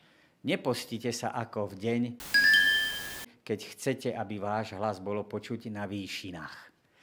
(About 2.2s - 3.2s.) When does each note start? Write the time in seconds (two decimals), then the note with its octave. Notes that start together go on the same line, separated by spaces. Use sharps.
2.34 G#6
2.44 A6
2.54 G7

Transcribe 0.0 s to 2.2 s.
Nepostite sa ako v deň,